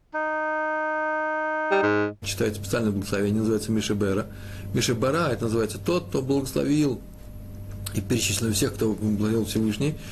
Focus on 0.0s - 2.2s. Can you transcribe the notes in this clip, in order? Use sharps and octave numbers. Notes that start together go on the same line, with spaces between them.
D#4
G3
G#2